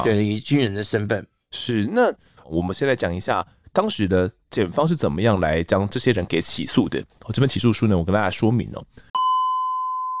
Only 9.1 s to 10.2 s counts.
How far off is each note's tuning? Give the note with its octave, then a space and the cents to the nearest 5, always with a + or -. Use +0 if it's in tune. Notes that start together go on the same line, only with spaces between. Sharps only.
C6 -40